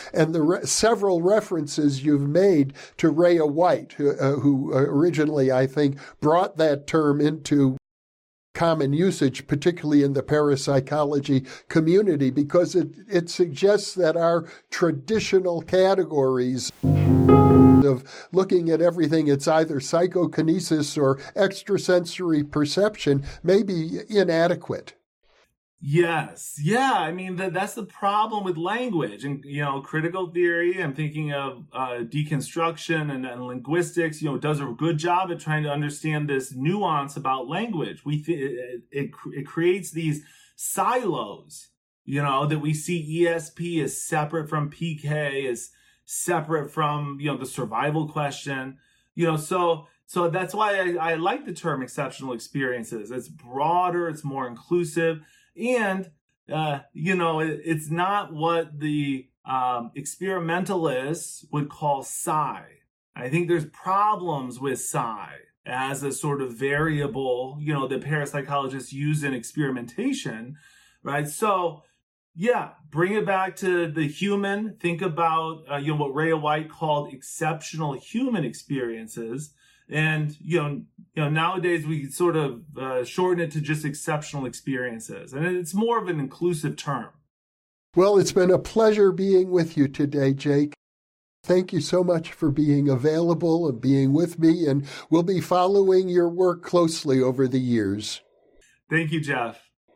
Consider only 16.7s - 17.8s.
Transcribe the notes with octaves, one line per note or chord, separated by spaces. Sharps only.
G1
F2 C3
G1 G#4
F2 C3 G#4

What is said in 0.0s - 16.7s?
and the re- several references you've made to Rhea White, who, uh, who originally, I think, brought that term into common usage, particularly in the parapsychology community, because it, it suggests that our traditional categories